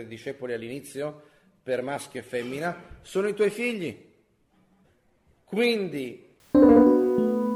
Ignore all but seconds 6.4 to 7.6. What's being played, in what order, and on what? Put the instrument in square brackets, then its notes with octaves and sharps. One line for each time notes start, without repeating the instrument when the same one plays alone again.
[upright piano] C4 [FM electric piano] D4
[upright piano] B3
A#3
B3
[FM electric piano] F#4
A3